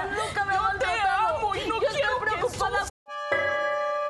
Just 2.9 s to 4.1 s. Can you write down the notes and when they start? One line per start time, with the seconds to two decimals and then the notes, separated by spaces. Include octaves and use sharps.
3.08 D5 G#5
3.32 C#5 G#6 B6